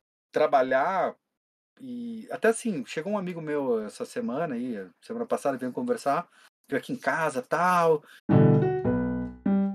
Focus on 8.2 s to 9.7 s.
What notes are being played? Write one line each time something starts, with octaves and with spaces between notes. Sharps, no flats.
B2 D3 E3 G3
F#4
B1 B4
G3